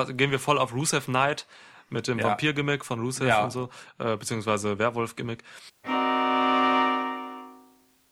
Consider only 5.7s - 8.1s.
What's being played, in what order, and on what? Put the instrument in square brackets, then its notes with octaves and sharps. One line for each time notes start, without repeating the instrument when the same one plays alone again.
[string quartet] C4 D#4 F#4 A#4 D5